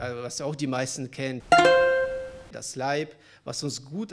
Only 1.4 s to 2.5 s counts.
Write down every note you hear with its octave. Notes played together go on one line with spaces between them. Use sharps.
F5
F4
C5